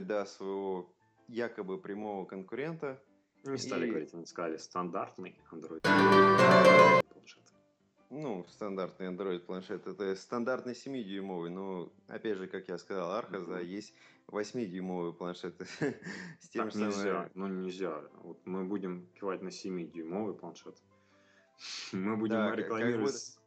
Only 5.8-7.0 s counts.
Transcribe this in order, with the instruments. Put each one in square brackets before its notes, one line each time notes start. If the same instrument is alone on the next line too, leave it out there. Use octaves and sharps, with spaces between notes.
[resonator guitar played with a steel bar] A2 G3 D4 B4
G4
G4
C3 F#3 A3 C5
D5
C5
B4